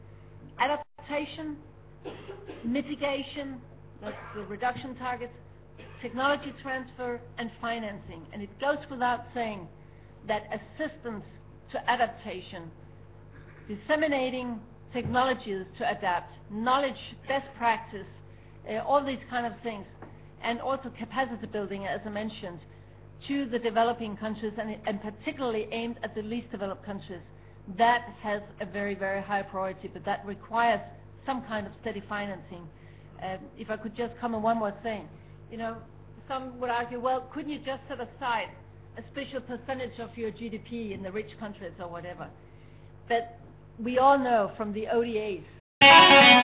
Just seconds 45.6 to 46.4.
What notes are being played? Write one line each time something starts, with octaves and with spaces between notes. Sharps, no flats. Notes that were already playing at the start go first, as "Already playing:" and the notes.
C#4
E4
F#4
C#4
B3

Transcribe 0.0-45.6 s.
adaptation, mitigation, that's the reduction targets, technology transfer, and financing. And it goes without saying that assistance to adaptation, disseminating technologies to adapt, knowledge, best practice, uh, all these kind of things, and also capacity building, as I mentioned, to the developing countries and, particularly aimed at the least developed countries. That has a very, very high priority, but that requires some kind of steady financing. Um, if I could just comment one more thing. You know, some would argue, well, couldn't you just set aside a special percentage of your GDP in the rich countries or whatever? But we all know from the ODAs,